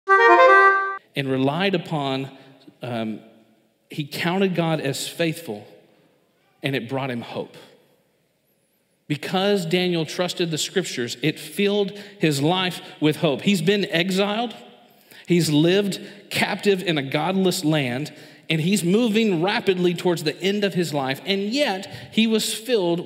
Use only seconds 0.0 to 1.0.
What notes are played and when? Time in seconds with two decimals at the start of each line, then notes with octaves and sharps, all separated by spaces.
0.09 G4
0.18 A#4
0.28 F4
0.38 C5
0.48 G4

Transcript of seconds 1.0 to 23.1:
and relied upon, um, he counted God as faithful, and it brought him hope. Because Daniel trusted the scriptures, it filled his life with hope. He's been exiled, he's lived captive in a godless land, and he's moving rapidly towards the end of his life, and yet he was filled